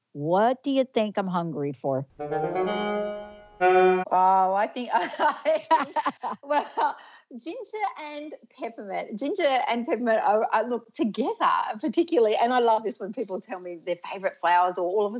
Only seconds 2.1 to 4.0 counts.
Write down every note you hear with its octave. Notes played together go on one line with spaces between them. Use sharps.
D3
D#3
F3
F#3
G#3
F#3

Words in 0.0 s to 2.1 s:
What do you think I'm hungry for?